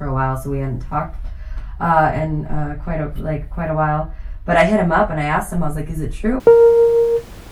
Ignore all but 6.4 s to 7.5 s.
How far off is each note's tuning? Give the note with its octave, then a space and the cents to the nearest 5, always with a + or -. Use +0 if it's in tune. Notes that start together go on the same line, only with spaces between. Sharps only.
A#4 +0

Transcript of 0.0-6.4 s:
for a while, so we hadn't talked uh, and uh, quite a like quite a while. But I hit him up and I asked him, I was like, "Is it true